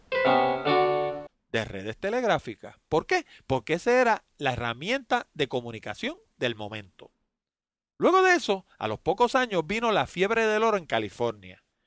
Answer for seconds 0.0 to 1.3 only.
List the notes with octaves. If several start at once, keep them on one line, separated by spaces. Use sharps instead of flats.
B4 C5
C3 B3 C#4
D3 D4 F#4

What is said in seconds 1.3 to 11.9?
de redes telegráficas. ¿Por qué? Porque esa era la herramienta de comunicación del momento. Luego de eso, a los pocos años vino la fiebre del oro en California.